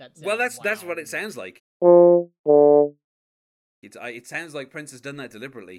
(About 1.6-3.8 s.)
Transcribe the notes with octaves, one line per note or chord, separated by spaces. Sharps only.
F3
D3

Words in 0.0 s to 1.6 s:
that well, that's that's what it sounds like.